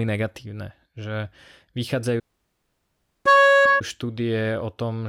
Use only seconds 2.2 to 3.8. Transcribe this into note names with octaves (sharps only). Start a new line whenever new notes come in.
C#5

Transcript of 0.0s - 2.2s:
negatívne. Že vychádzajú